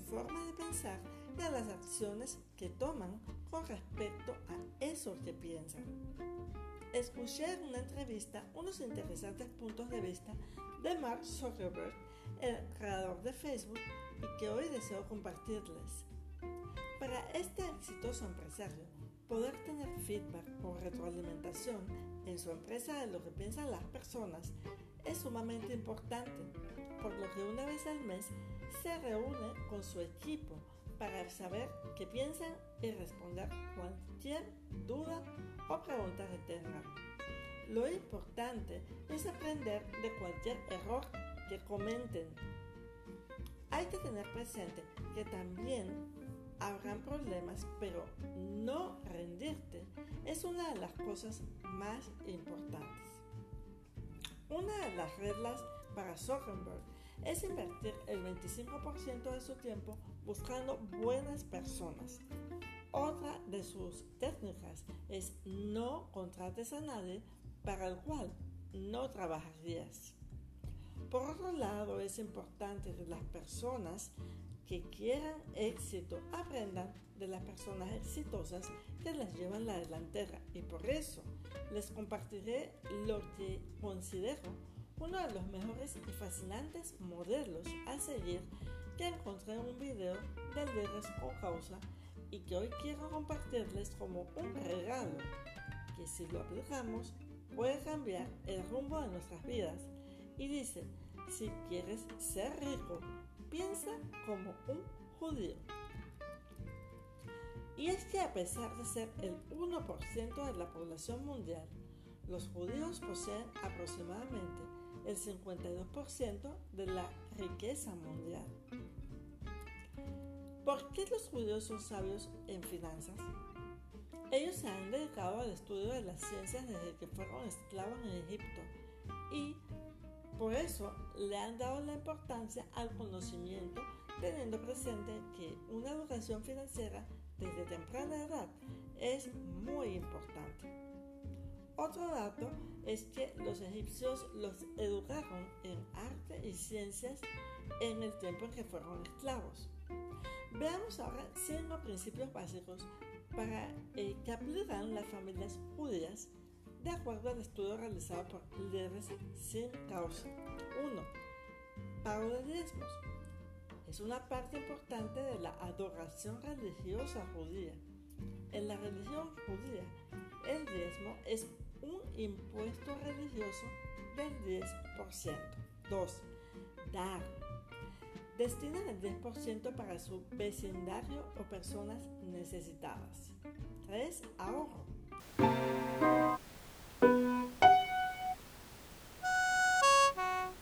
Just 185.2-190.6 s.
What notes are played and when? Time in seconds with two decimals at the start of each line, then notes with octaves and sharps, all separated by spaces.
185.39 C3 A#3 A5
186.01 B3 D#4 C5
187.02 B3
187.62 F#5
189.24 F#5
189.82 C#5
190.17 F#4